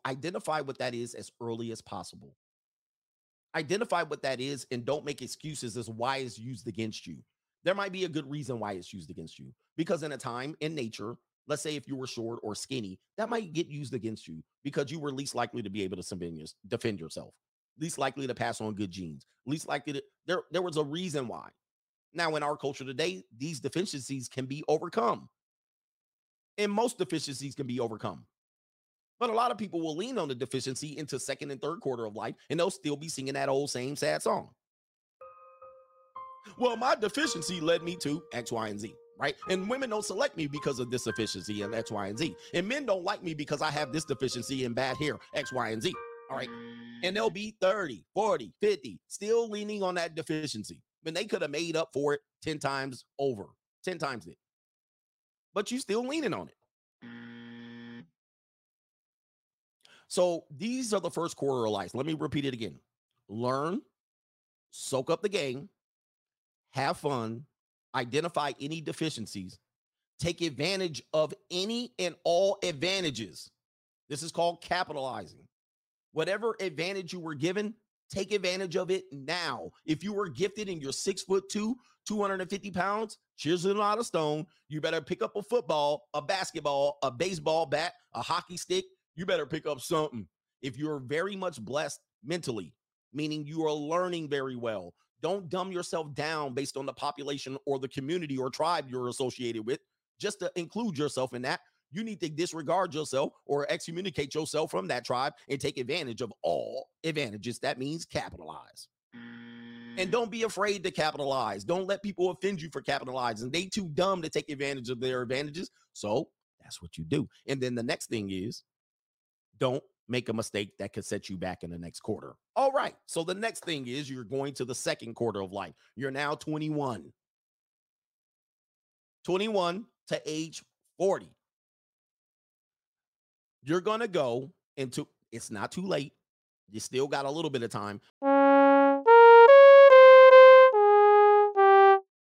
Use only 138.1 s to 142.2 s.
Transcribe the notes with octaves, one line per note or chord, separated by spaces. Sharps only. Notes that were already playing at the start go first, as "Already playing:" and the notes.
C#4
A#4
C#5
C5
C5
G#4
G4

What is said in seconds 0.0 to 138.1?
Identify what that is as early as possible. Identify what that is and don't make excuses as why it's used against you. There might be a good reason why it's used against you. Because in a time in nature, let's say if you were short or skinny, that might get used against you because you were least likely to be able to defend yourself, least likely to pass on good genes, least likely to there there was a reason why. Now, in our culture today, these deficiencies can be overcome. And most deficiencies can be overcome. But a lot of people will lean on the deficiency into second and third quarter of life, and they'll still be singing that old same sad song. Well, my deficiency led me to X, Y, and Z, right? And women don't select me because of this deficiency and X, Y, and Z. And men don't like me because I have this deficiency and bad hair, X, Y, and Z. All right. And they'll be 30, 40, 50, still leaning on that deficiency. When they could have made up for it 10 times over, 10 times it. But you still leaning on it. So these are the first quarter of life. Let me repeat it again. Learn, soak up the game, have fun, identify any deficiencies, take advantage of any and all advantages. This is called capitalizing. Whatever advantage you were given, take advantage of it now. If you were gifted and you're six foot two, 250 pounds, chiseling out of stone, you better pick up a football, a basketball, a baseball bat, a hockey stick. You better pick up something. If you're very much blessed mentally, meaning you are learning very well, don't dumb yourself down based on the population or the community or tribe you're associated with just to include yourself in that you need to disregard yourself or excommunicate yourself from that tribe and take advantage of all advantages. That means capitalize. And don't be afraid to capitalize. Don't let people offend you for capitalizing. They too dumb to take advantage of their advantages. So that's what you do. And then the next thing is don't make a mistake that could set you back in the next quarter. All right. So the next thing is you're going to the second quarter of life. You're now 21. 21 to age 40 you're going to go into it's not too late. You still got a little bit of time.